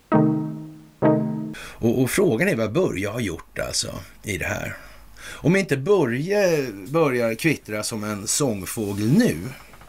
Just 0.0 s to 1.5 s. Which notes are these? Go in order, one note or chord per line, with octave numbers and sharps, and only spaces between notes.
C3 D#3 A3 D#4
C3 D#3 A3 D#4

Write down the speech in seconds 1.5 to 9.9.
Och, och frågan är vad Börje har gjort alltså i det här. Om inte Börje börjar kvittra som en sångfågel nu,